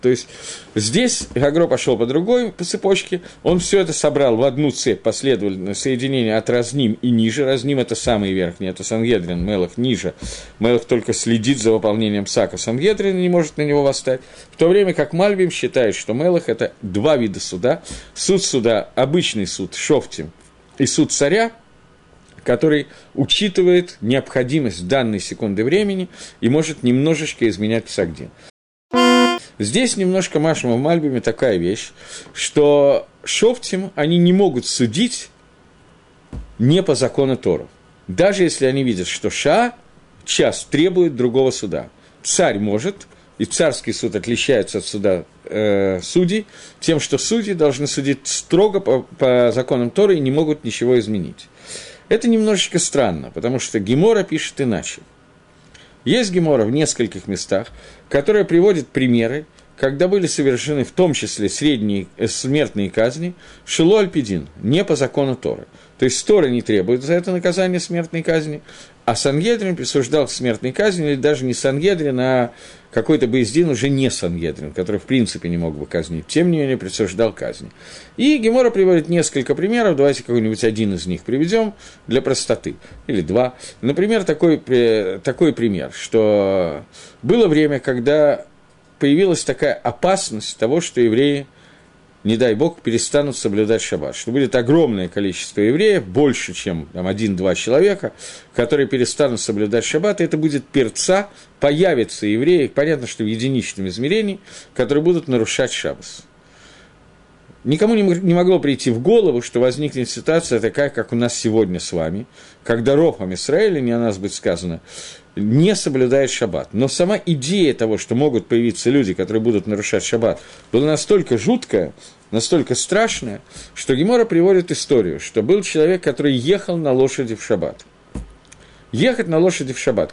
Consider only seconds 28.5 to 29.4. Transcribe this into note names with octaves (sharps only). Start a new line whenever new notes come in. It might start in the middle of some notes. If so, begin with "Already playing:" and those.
B3 F4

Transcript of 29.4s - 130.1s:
Здесь немножко Машма в Мальбиме такая вещь, что шофтим они не могут судить не по закону Тору. Даже если они видят, что Ша час требует другого суда. Царь может, и царский суд отличается от суда э, судей, тем, что судьи должны судить строго по, по законам Торы и не могут ничего изменить. Это немножечко странно, потому что Гемора пишет иначе. Есть Гемора в нескольких местах, которая приводит примеры, когда были совершены в том числе средние э, смертные казни, шило альпидин, не по закону Торы. То есть Тора не требует за это наказание смертной казни, а Сангедрин присуждал смертной казни, или даже не Сангедрин, а какой-то Боездин уже не Сангедрин, который в принципе не мог бы казнить, тем не менее присуждал казни. И Гемора приводит несколько примеров, давайте какой-нибудь один из них приведем для простоты, или два. Например, такой, такой пример, что было время, когда появилась такая опасность того, что евреи– не дай бог, перестанут соблюдать шаббат. Что будет огромное количество евреев, больше, чем там, один-два человека, которые перестанут соблюдать шаббат, и это будет перца, появятся евреи, понятно, что в единичном измерении, которые будут нарушать шаббас. Никому не могло прийти в голову, что возникнет ситуация такая, как у нас сегодня с вами, когда Ропам Израиля, не о нас будет сказано, не соблюдает шаббат. Но сама идея того, что могут появиться люди, которые будут нарушать шаббат, была настолько жуткая, настолько страшная, что Гемора приводит историю, что был человек, который ехал на лошади в шаббат. Ехать на лошади в шаббат.